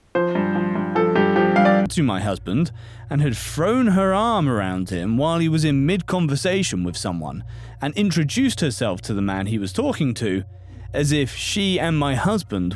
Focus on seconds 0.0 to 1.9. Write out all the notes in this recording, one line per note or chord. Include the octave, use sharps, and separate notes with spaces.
F3 C5
G2
F3
G2
F3 A4
G2 G4
F3 G4
G2 F5
D5